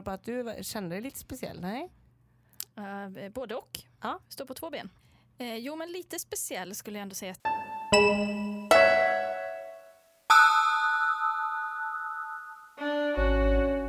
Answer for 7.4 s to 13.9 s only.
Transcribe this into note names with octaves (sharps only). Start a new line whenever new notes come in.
A5
G#3 B5 E7
C#5 E5 F#5
A5 D#6 E6 F#6
D4
G#1 C#4 F#4